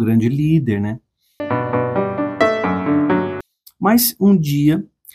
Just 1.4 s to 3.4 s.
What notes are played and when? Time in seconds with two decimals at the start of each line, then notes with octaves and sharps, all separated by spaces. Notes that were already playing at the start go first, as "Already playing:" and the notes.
Already playing: D4
1.50 B2
1.73 B2
1.96 G3
2.18 D4
2.41 A3 E5
2.64 F#2
2.86 D3
3.10 F#3